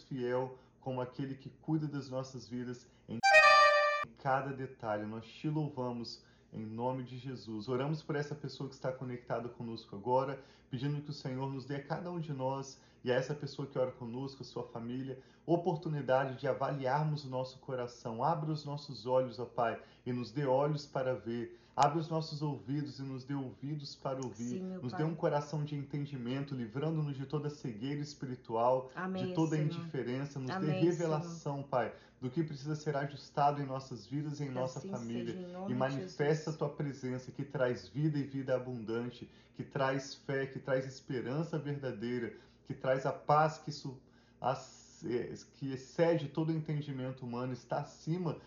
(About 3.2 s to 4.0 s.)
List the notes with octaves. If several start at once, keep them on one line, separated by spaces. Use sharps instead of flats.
G5
D#5
D5